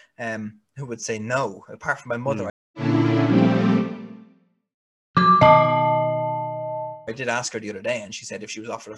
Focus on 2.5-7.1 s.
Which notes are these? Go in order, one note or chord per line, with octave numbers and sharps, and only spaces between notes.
A#2 D3 C#4 D4 E4
A#2 F3 G3 A3 C4 G4
F3 F#3 D6
B2 D#3 D#5 A5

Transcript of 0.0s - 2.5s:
um, who would say no. Apart from my mother, Hmm.